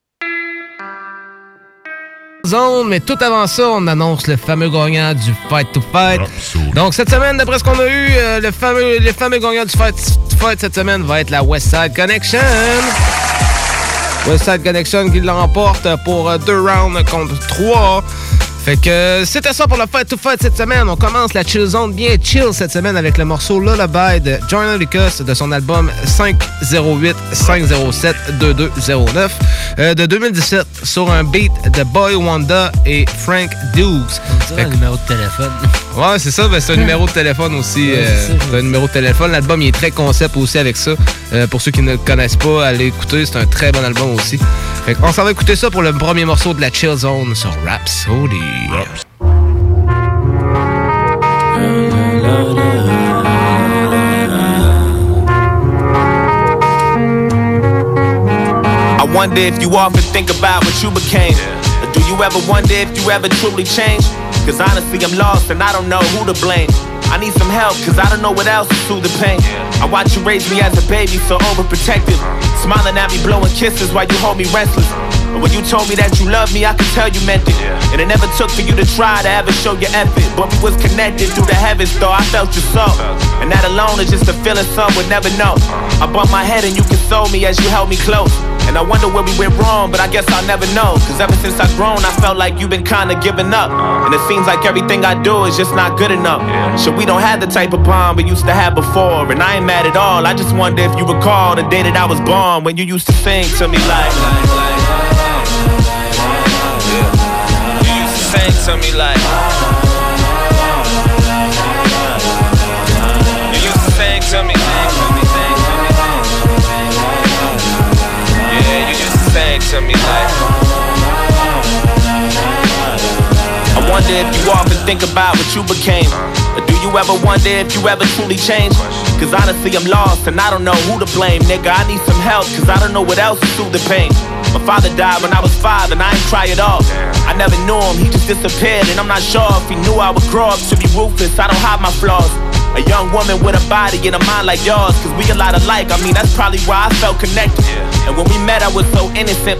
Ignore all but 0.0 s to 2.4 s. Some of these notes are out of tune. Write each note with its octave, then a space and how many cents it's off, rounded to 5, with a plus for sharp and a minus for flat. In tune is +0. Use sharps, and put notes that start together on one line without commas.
E4 +40
G3 -5
D#4 +20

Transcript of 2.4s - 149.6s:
zone, mais tout avant ça, on annonce le fameux gagnant du Fight to Fight. Donc cette semaine, d'après ce qu'on a eu, euh, le fameux, le fameux gagnant du Fight to Fight cette semaine va être la West Side Connection. West Side Connection qui l'emporte pour euh, deux rounds contre trois. Fait que euh, c'était ça pour le Fight to Fight cette semaine. On commence la chill zone bien chill cette semaine avec le morceau Lullaby de Jordan Lucas de son album 508 507 2209 euh, de 2017 sur un beat de Boy Wanda et Frank Dukes. C'est un numéro de téléphone. Ouais, c'est ça, ben, c'est un numéro de téléphone aussi. Ouais, euh, c'est un numéro de téléphone. L'album il est très concept aussi avec ça. Euh, pour ceux qui ne le connaissent pas, allez écouter, c'est un très bon album aussi. Fait on s'en va écouter ça pour le premier morceau de la Chill Zone sur Rhapsody. I wonder if you often think about what you became. Or do you ever wonder if you ever truly changed? Cause honestly, I'm lost and I don't know who to blame. I need some help, cause I don't know what else to soothe the pain. I watch you raise me as a baby, so overprotective. Smiling at me, blowing kisses while you hold me restless. When you told me that you loved me, I could tell you meant it. And it never took for you to try to ever show your effort. But we was connected through the heavens, though I felt your soul. And that alone is just a feeling some would never know. I bump my head and you console me as you held me close. And I wonder where we went wrong, but I guess I'll never know. Cause ever since I've grown, I felt like you've been kinda giving up. And it seems like everything I do is just not good enough. So we don't have the type of bond we used to have before. And I ain't mad at all. I just wonder if you recall the day that I was born when you used to sing to me like. You used to sing to me like. Wonder if you often think about what you became. Or do you ever wonder if you ever truly changed? Cause honestly, I'm lost and I don't know who to blame. Nigga, I need some help cause I don't know what else to soothe the pain. My father died when I was five and I ain't try it all. I never knew him, he just disappeared and I'm not sure if he knew I would grow up to be ruthless. I don't hide my flaws. A young woman with a body and a mind like yours, cause we a lot alike. I mean, that's probably why I felt connected. And when we met, I was so innocent